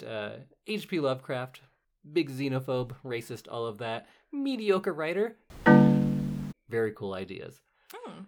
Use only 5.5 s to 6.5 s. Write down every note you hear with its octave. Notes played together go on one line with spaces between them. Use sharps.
D3 G3 A#3 C#4 E4 B4